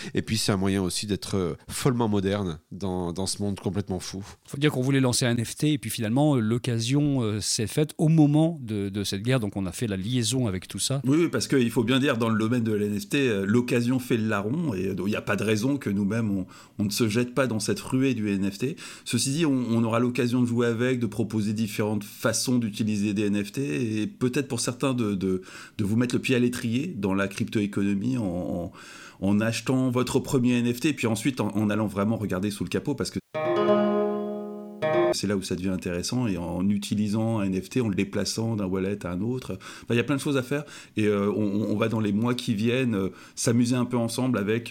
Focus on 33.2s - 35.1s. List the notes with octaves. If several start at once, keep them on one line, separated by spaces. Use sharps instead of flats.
D#3
F3
G#3
G#3
D#3
F3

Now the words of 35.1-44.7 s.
c'est là où ça devient intéressant, et en utilisant un NFT, en le déplaçant d'un wallet à un autre. Il y a plein de choses à faire, et euh, on, va dans les mois qui viennent euh, s'amuser un peu ensemble avec,